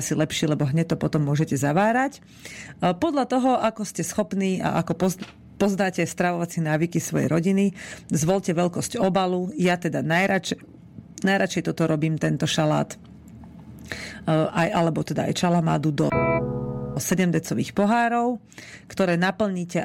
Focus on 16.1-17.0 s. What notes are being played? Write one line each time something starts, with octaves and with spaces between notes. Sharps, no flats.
C#2 B2 G#3 B3 E4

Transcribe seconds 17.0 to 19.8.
7 decových pohárov, ktoré naplníte